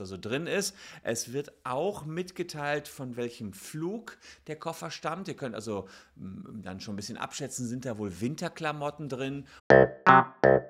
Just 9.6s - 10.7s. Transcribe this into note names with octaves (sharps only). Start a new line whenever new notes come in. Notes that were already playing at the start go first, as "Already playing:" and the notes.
C2
C3 F#3
C2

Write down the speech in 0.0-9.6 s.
da so drin ist. Es wird auch mitgeteilt, von welchem Flug der Koffer stammt. Ihr könnt also mm, dann schon ein bisschen abschätzen, sind da wohl Winterklamotten drin